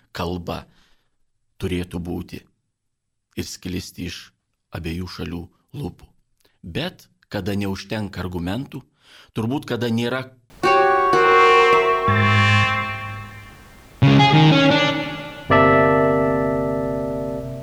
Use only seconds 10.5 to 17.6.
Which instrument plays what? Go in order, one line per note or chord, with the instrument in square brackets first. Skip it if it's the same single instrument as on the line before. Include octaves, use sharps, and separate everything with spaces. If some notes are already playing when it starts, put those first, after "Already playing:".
[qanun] F#4 G4 C#5 [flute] C#6
[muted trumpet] C4 [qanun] F#4 [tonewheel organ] A#4
[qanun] E5
[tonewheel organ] G#2 A6 [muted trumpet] C4
[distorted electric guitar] C#3 G#3
G#4
D#3
C#4
D4
[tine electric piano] G1 C3 A#3 D5 E5 A5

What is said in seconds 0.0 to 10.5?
kalba turėtų būti ir sklisti iš abiejų šalių lūpų. Bet kada neužtenka argumentų, turbūt kada nėra